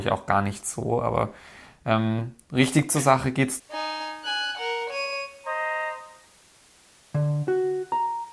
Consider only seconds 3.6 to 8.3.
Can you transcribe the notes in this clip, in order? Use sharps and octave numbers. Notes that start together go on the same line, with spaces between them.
D#4 G#5
G#5 F#6
A#4 F#5
C#5 D#7
C5 D#5 A#5
D3
F#4
A#5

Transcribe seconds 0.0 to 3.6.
ich, auch gar nicht so. Aber ähm, richtig zur Sache geht's